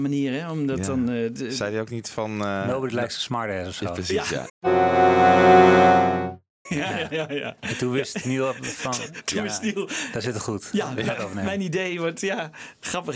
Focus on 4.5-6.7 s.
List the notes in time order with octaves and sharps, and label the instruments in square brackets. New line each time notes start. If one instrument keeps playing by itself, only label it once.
[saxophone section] F#2 C3 F3 F#3 F#4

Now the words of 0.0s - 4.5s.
manier, hè? Om dat Ja. dan. eh, de- Zei hij ook niet van... eh, Nobody likes a smart ass of zo. Ja, precies, ja.